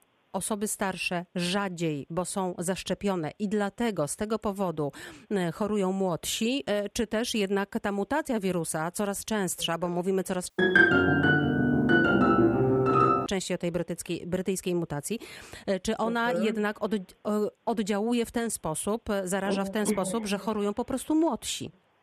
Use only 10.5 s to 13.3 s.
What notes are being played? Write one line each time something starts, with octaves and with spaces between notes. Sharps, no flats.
F#3 G#6
F#3 G6
F#2 F6
D3
D3 F#6
E1
E1
D2
F3 F#6
C2 F6
C2 E6
A#2
C3
C3
C3 E6
D#6
E6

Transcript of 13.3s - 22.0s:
częściej o tej brytyjskiej, brytyjskiej mutacji, czy ona jednak od, oddziałuje w ten sposób, zaraża w ten sposób, że chorują po prostu młodsi?